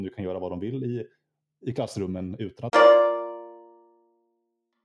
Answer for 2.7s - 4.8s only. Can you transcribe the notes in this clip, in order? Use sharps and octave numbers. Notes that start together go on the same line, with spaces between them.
A#3 F4 D5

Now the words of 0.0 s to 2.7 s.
nu kan göra vad de vill i, i klassrummen utan